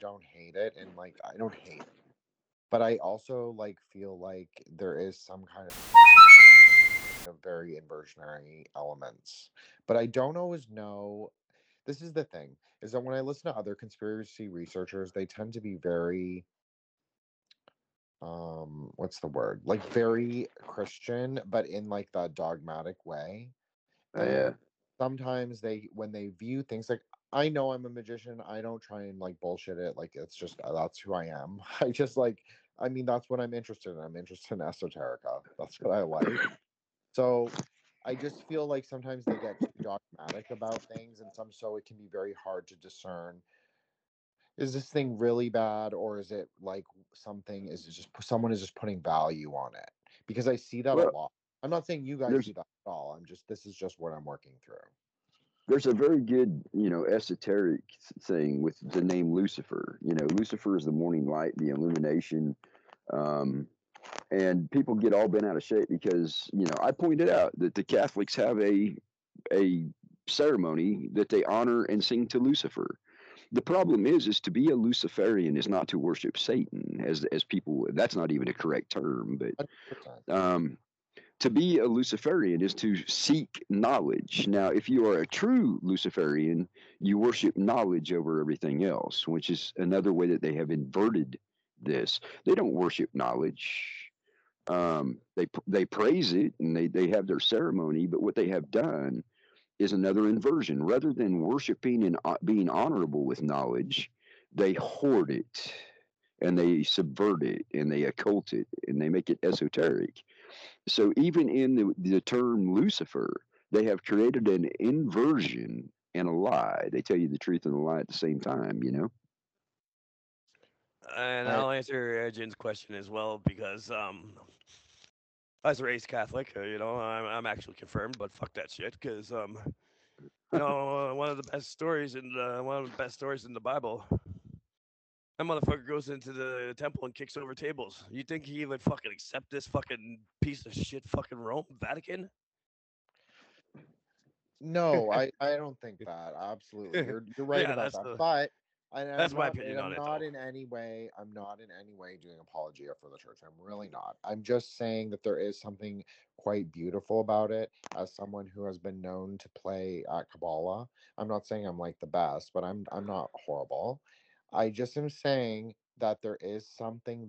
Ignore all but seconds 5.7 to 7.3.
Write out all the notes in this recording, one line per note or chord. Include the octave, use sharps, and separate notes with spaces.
A#5
D#7
E6
C#7
C7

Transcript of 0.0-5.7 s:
don't hate it, and like, I don't hate it, but I also like feel like there is some kind